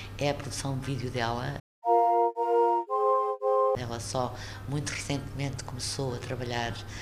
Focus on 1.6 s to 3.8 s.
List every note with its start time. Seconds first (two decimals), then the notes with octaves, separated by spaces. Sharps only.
1.84 F4 A#4 F5 A#5
2.36 F4 A#4 F5 A#5
2.88 G#4 C5 G5 C6
3.40 G#4 C5 G5 C6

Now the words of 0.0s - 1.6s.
é a produção de vídeo dela.